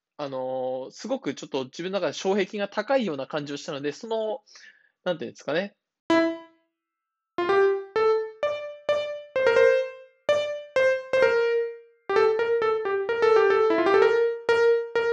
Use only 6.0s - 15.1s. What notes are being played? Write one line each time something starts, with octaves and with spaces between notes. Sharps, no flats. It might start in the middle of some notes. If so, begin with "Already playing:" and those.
E4
F4
G4
A4
D5
D5
C5
A#4
C5
D5
C5
C5
A#4
G4
A4
A#4
A4
G4
A#4
A4
G4
A4
E4
F4
G4
A4
A#4
A#4
A#4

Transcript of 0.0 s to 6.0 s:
あの、すごくちょっと自分の中で障壁が高いような感じをしたので、その、なんていうんですかね。